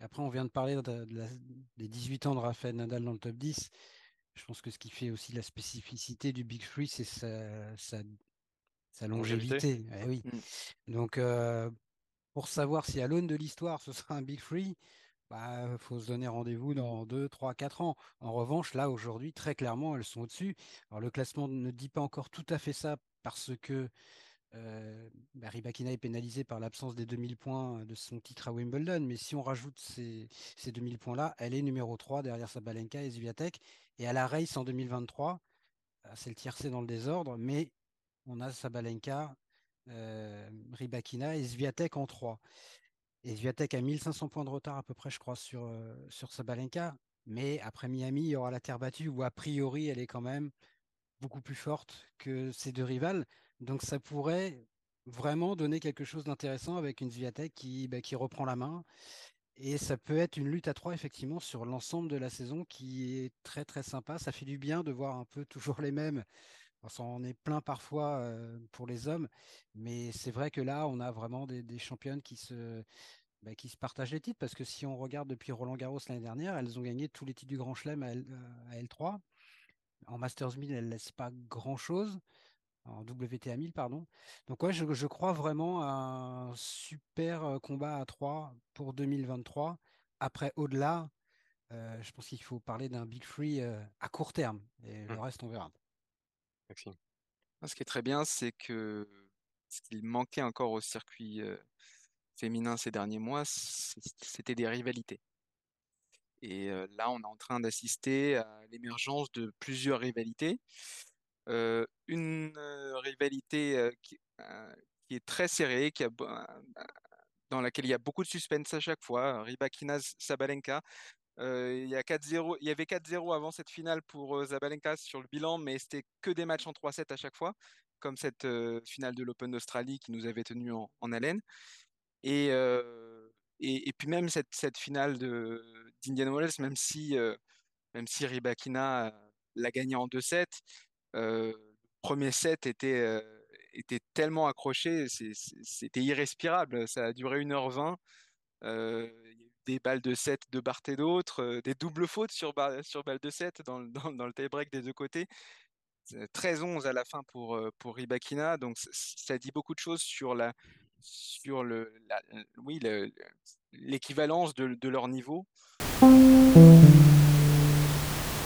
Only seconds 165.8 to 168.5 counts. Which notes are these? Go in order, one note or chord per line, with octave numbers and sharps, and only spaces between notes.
C4
E3
D3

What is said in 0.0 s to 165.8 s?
Après, on vient de parler des 18 ans de Rafael Nadal dans le top 10. Je pense que ce qui fait aussi la spécificité du big free, c'est sa, sa, longévité. Eh oui. Mm. Donc, euh, pour savoir si à l'aune de l'histoire, ce sera un big free, il bah, faut se donner rendez-vous dans 2, 3, 4 ans. En revanche, là, aujourd'hui, très clairement, elles sont au-dessus. Alors, le classement ne dit pas encore tout à fait ça parce que euh, bah, Ribakina est pénalisé par l'absence des 2000 points de son titre à Wimbledon, mais si on rajoute ces, 2000 points-là, elle est numéro 3 derrière Sabalenka et Zviatek. Et à la race en 2023, euh, c'est le tiercé dans le désordre, mais on a Sabalenka, euh, Ribakina et Zviatek en 3. Et Zviatek a 1500 points de retard à peu près, je crois, sur, euh, sur Sabalenka. Mais après Miami, il y aura la terre battue où a priori, elle est quand même beaucoup plus forte que ses deux rivales. Donc ça pourrait vraiment donner quelque chose d'intéressant avec une Zviatek qui, bah, qui reprend la main. Et ça peut être une lutte à trois, effectivement, sur l'ensemble de la saison qui est très, très sympa. Ça fait du bien de voir un peu toujours les mêmes. On en est plein parfois euh, pour les hommes, mais c'est vrai que là, on a vraiment des, championnes qui se, bah, qui se partagent les titres, parce que si on regarde depuis Roland Garros l'année dernière, elles ont gagné tous les titres du Grand Chelem à, L, 3 En Masters 1000, elles ne laissent pas grand-chose en WTA 1000, pardon. Donc ouais, je, crois vraiment à un super euh, combat à 3 pour 2023. Après, au-delà, euh, je pense qu'il faut parler d'un Big Free euh, à court terme. Et le mmh. reste, on verra. Maxime. Ce qui est très bien, c'est que ce qu'il manquait encore au circuit féminin ces derniers mois, c'était des rivalités. Et là, on est en train d'assister à l'émergence de plusieurs rivalités. Euh, une euh, rivalité euh, qui, est très serrée, qui a, dans laquelle il y a beaucoup de suspense à chaque fois. Rybakina Sabalenka. il, y a 4-0, il y avait 4-0 avant cette finale pour Zabalenka sur le bilan, mais c'était que des matchs en 3-7 à chaque fois, comme cette finale de l'Open d'Australie qui nous avait tenu en, haleine. Et, et, puis même cette, cette finale d'Indian Wells, même si, même si Rybakina l'a gagné en 2-7, le premier set était était tellement accroché, c'était irrespirable. Ça a duré 1h20. Euh, il y a eu des balles de 7 de part et d'autre, euh, des doubles fautes sur, sur balles de 7 dans, dans, dans le tie-break des deux côtés. 13-11 à la fin pour, euh, pour Ribakina. Donc, ça dit beaucoup de choses sur la, sur le, oui, l'équivalence de, leur niveau.